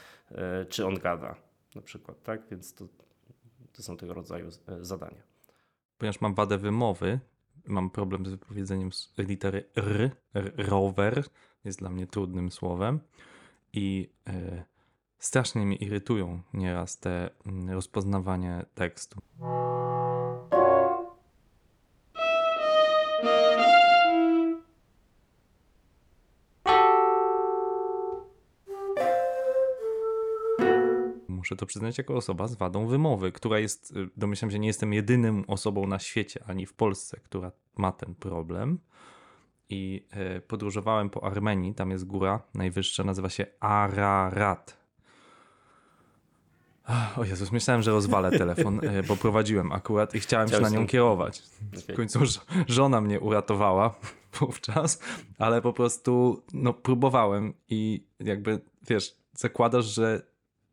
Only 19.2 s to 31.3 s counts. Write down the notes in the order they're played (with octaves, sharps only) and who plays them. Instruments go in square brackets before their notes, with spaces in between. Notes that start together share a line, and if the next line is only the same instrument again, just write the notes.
[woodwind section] B2 E3
[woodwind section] F#2 B2 [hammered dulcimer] F4 F#4 [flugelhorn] C#5 [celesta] D5
[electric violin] E5
D#5
A#3 D#5
F5 F6
E4
[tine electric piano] F#4 G4 A4
[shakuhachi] G4
[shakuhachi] C5 [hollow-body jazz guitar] D5 F5
[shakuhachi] A4
[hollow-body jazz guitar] A#3 B3 F#4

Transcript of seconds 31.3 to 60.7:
Muszę to przyznać jako osoba z wadą wymowy, która jest, e, domyślam się, nie jestem jedynym osobą na świecie ani w Polsce, która ma ten problem. I e, podróżowałem po Armenii, tam jest góra najwyższa, nazywa się Ararat. O Jezus, myślałem, że rozwalę telefon, e, bo prowadziłem akurat i chciałem się na nią kierować. W końcu żona mnie uratowała wówczas, ale po prostu no, próbowałem i jakby, wiesz, zakładasz, że